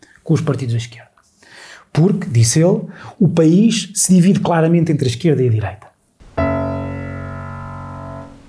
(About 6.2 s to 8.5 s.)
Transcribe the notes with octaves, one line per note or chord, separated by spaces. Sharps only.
F#1 E5